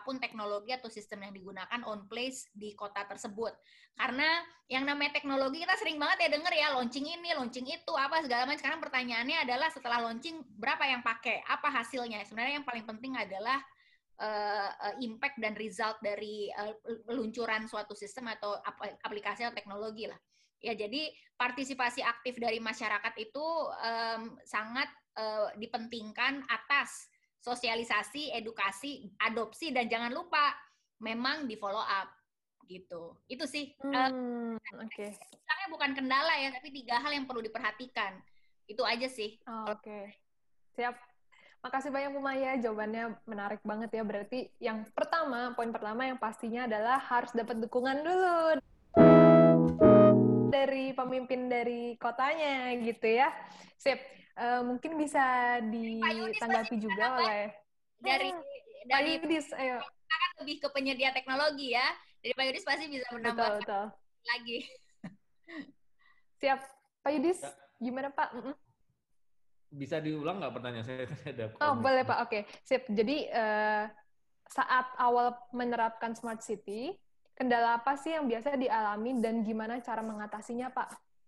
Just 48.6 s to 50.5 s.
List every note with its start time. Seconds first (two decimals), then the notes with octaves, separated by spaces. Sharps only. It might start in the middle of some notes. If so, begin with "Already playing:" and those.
48.97 E3 B3 D#4 G#4 E5
49.81 B2 G#3 D#4 A4 D#5